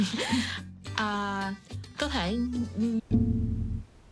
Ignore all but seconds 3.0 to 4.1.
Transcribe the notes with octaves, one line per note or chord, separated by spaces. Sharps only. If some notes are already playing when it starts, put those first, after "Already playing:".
D#1 F2 A2 A#3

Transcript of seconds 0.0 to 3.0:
À, có thể ừ,